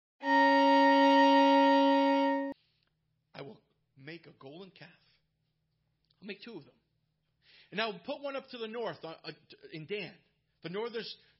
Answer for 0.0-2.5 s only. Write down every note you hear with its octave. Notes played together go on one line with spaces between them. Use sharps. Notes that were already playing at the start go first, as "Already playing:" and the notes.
C#4 A#5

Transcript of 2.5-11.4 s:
I will make a golden calf. I'll make two of them. And I'll put one up to the north uh, uh, in Dan, the, northern,